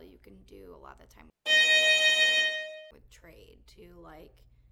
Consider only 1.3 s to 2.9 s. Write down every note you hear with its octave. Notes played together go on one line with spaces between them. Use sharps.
D#5